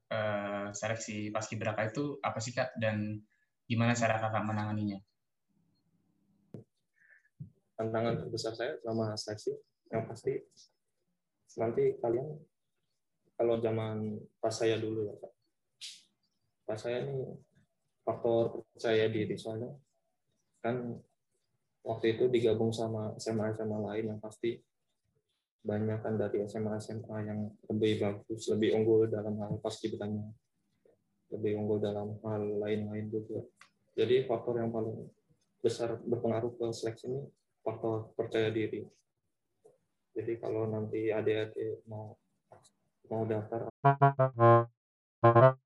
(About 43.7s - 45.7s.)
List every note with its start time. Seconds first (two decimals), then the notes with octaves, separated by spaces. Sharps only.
43.84 C#3
44.01 C#3
44.19 C3
44.36 A#2
45.24 A#2
45.35 A#2
45.41 C3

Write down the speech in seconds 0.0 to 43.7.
uh, seleksi paskibraka itu apa sih kak, dan gimana cara kakak menanganinya? Tantangan terbesar saya selama seleksi, yang pasti nanti kalian kalau zaman pas saya dulu ya kak, pas saya ini faktor percaya diri soalnya kan waktu itu digabung sama SMA-SMA lain yang pasti banyak kan dari SMA-SMA yang lebih bagus, lebih unggul dalam hal paskibranya, lebih unggul dalam hal lain-lain juga. Jadi faktor yang paling besar berpengaruh ke seleksi ini faktor percaya diri. Jadi kalau nanti adik-adik mau mau daftar